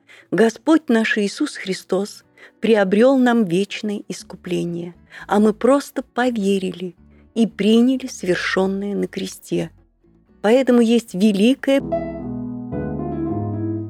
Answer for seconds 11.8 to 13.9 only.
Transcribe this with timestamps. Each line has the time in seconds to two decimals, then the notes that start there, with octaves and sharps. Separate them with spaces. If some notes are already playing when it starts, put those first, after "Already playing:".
Already playing: C2 C3 E3 G#3 B3
11.92 E5
12.19 B2 G#3 B3
12.72 D2 D3 F3 G#3 B3 B4
12.99 F4
13.12 E4
13.26 G#2 G#3 B3 F4
13.53 E4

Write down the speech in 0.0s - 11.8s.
Господь наш Иисус Христос приобрел нам вечное искупление, а мы просто поверили и приняли совершенное на кресте. Поэтому есть великая